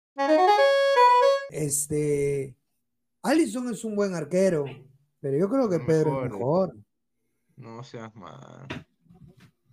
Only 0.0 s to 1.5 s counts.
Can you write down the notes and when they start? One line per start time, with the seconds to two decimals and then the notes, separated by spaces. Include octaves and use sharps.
0.18 C#4
0.28 D#4
0.38 F#4
0.47 G#4
0.58 C#5
0.96 B4
1.09 B4
1.22 C#5